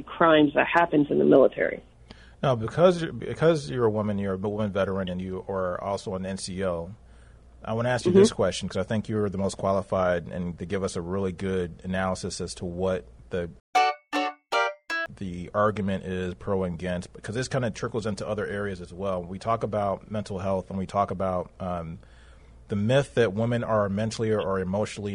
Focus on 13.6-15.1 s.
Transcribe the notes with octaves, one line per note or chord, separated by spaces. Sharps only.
F#4 A4 D5 F#5
D4 F#4 A4 C#5
G4 A#4 D5 F5
E4